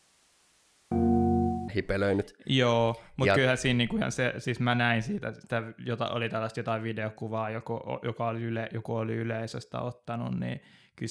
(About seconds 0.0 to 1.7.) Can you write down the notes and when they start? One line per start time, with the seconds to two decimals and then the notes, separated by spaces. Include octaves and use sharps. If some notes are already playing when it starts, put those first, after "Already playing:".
0.91 F2 C#3 F#3 A#3 F4 F#5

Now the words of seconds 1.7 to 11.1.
hipelöinyt. Joo, mutta ja... kyllähän siinä niinku ihan se, siis mä näin siitä, sitä, jota, oli tällaista jotain videokuvaa, joku, joka oli yle, joku oli yleisöstä ottanut, niin kyllä